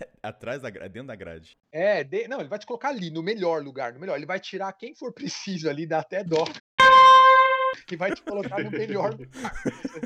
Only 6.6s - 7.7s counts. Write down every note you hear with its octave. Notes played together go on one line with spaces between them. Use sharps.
C5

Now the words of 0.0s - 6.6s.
Atrás da grade, é dentro da grade. É, de- não, ele vai te colocar ali, no melhor lugar, no melhor. Ele vai tirar quem for preciso ali, dá até dó,